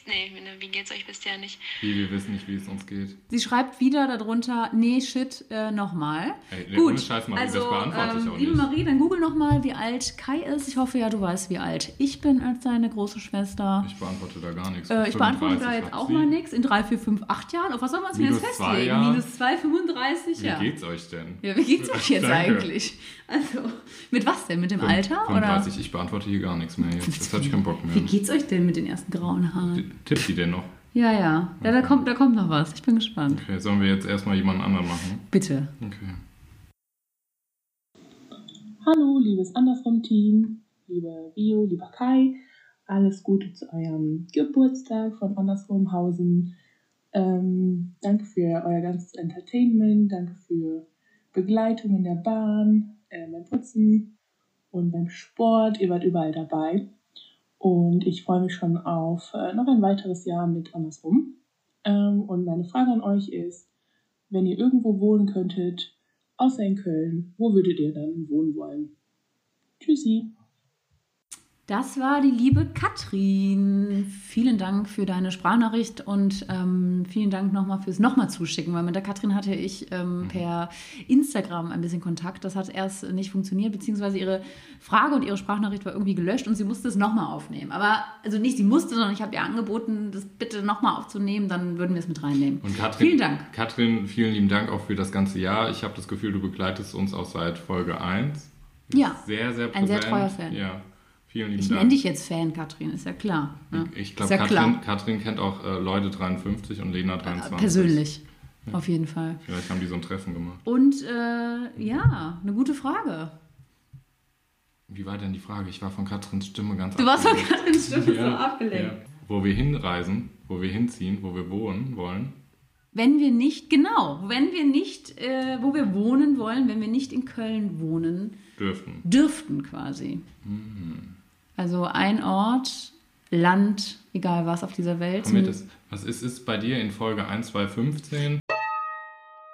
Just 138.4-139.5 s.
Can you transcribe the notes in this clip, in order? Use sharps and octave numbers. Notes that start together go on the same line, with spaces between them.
D#5 A5